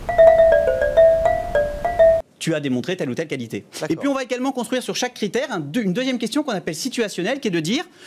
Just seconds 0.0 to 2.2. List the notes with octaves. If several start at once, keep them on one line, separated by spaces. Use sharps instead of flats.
F5
E5
F5
E5
D5
C5
D5
E5
F5
D5
F5
E5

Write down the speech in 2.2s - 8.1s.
tu as démontré telle ou telle qualité. Et puis on va également construire sur chaque critère un, une deuxième question qu'on appelle situationnelle, qui est de dire